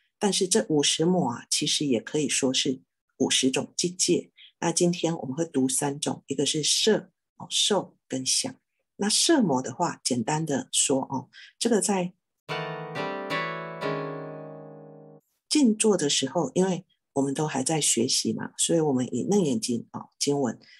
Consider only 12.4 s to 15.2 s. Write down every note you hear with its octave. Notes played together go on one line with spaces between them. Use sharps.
D#3 E3 A3 A#4 F#5 A5
G3 A3 C4 D4 G4
E3 E4 F#4 C#5 D5 E5
D#3 G#3 C#4 D4 E4